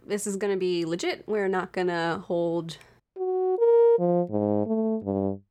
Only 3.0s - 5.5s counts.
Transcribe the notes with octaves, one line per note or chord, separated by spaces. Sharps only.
F#4
A#4
F3
G#2
A3
G2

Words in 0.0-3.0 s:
This is going to be legit. We're not going to hold